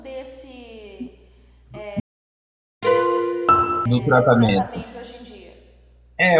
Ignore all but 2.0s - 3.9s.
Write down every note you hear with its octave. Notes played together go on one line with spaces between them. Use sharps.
F4 A#4 B4
E6